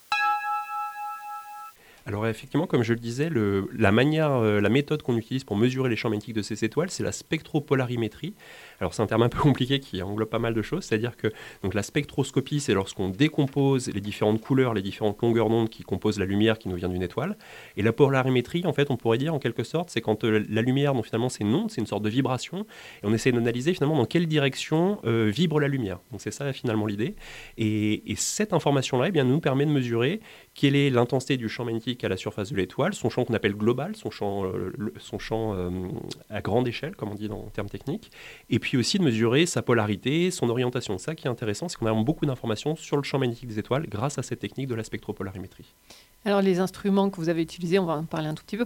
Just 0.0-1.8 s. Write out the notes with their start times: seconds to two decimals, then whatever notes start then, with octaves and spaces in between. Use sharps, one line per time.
0.12 G#5 E6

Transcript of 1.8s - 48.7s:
Alors effectivement, comme je le disais, la manière, euh, la méthode qu'on utilise pour mesurer les champs magnétiques de ces étoiles, c'est la spectropolarimétrie. Alors c'est un terme un peu compliqué qui englobe pas mal de choses, c'est-à-dire que donc, la spectroscopie, c'est lorsqu'on décompose les différentes couleurs, les différentes longueurs d'onde qui composent la lumière qui nous vient d'une étoile. Et la polarimétrie, en fait, on pourrait dire en quelque sorte, c'est quand euh, la lumière, donc finalement c'est une onde, c'est une sorte de vibration, et on essaie d'analyser finalement dans quelle direction euh, vibre la lumière. Donc c'est ça finalement l'idée. Et, cette information-là, eh bien, nous permet de mesurer quelle est l'intensité du champ magnétique à la surface de l'étoile, son champ qu'on appelle global, son champ, euh, son champ à grande échelle, comme on dit dans, en termes techniques, et puis aussi de mesurer sa polarité, son orientation. Ça qui est intéressant, c'est qu'on a beaucoup d'informations sur le champ magnétique des étoiles grâce à cette technique de la spectropolarimétrie. Alors les instruments que vous avez utilisés, on va en parler un tout petit peu